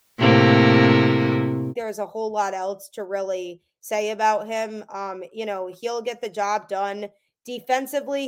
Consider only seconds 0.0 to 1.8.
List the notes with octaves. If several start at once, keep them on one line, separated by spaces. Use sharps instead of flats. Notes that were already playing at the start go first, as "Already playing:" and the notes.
A2 C3 A#3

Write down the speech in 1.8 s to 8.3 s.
there's a whole lot else to really say about him. Um, you know, he'll get the job done. Defensively,